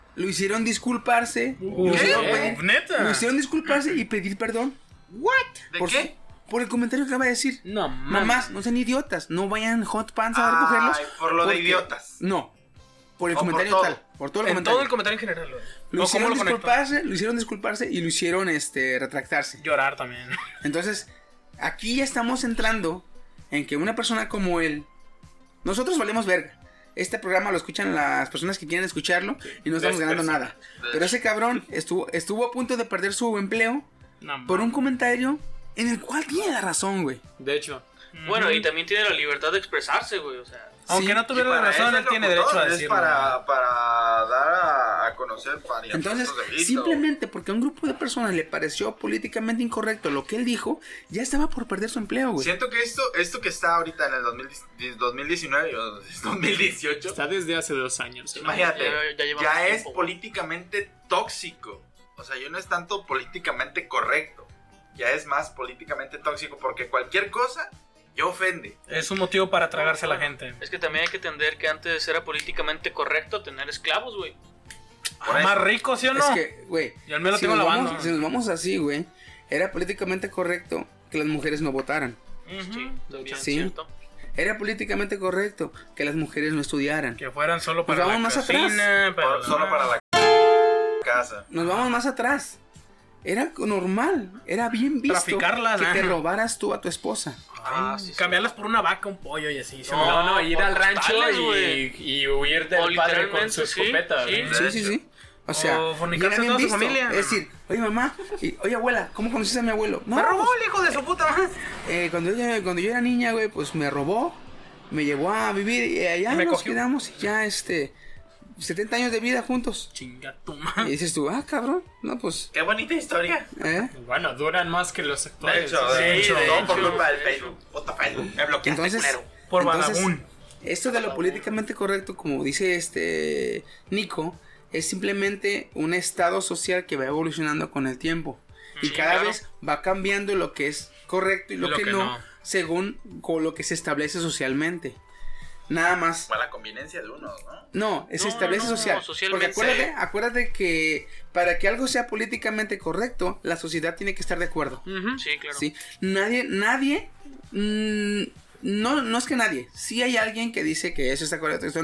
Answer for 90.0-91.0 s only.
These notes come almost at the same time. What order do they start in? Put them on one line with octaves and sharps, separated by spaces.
F4 A4 G5 G#4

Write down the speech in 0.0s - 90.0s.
lo hicieron disculparse, lo hicieron, ¿Neta? lo hicieron disculparse y pedir perdón. ¿De por, qué? su- por el comentario que acaba de decir. No, mames. Mamás, no sean idiotas, no vayan hot pants a recogerlos. Por lo de idiotas. No, por el O por comentario tal, por todo el En comentario. todo el comentario en general, lo ¿O hicieron lo conecto? disculparse, lo hicieron disculparse y lo hicieron este retractarse. Llorar también. Entonces, aquí ya estamos entrando en que una persona como él, nosotros valemos verga. Este programa lo escuchan las personas que quieren escucharlo y no estamos ganando nada. Pero ese cabrón estuvo, estuvo a punto de perder su empleo No, por un comentario en el cual tiene la razón, güey. De hecho, Bueno, y también tiene la libertad de expresarse, güey, o sea. Aunque Sí. no tuviera la razón, él tiene derecho a Es decirlo. para, para dar a, a conocer varias Entonces, de simplemente porque a un grupo de personas le pareció políticamente incorrecto lo que él dijo, ya estaba por perder su empleo, güey. Siento que esto, esto que está ahorita en el 2000 2019 o 2018, está desde hace dos años. ¿no? imagínate, Ya- ya, ya es tiempo. políticamente tóxico. O sea, yo no es tanto políticamente correcto, ya es más políticamente tóxico porque cualquier cosa ya ofende. Es un motivo para tragarse a la gente. Es que también hay que entender que antes era políticamente correcto tener esclavos, güey. Por Ah. Más rico, ¿sí o no? Es que, güey, Y al menos si, tengo nos lavando. vamos, si nos vamos así, güey, era políticamente correcto que las mujeres no votaran. Ujú. Sí, también es Sí. cierto. Era políticamente correcto que las mujeres no estudiaran. Que fueran solo para Pues la vamos más cocina, para Por- la- solo para la